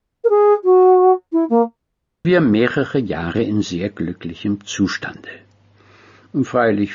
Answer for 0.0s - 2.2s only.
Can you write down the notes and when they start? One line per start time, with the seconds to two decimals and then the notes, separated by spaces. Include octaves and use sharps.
0.24 A#4
0.29 G#4
0.64 F#4
1.32 E4
1.49 A#3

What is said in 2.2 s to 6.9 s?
wir mehrere Jahre in sehr glücklichem Zustande. Freilich